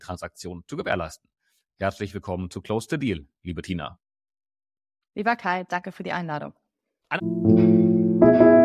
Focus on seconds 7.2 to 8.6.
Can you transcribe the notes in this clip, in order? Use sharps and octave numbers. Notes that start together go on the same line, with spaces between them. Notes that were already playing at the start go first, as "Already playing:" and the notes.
Already playing: A2 F3 E4
A2 F3
B2 E4 G#4
E4 G#4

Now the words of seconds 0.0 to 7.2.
Transaktion zu gewährleisten. Herzlich willkommen zu Close the Deal, liebe Tina. Lieber Kai, danke für die Einladung. An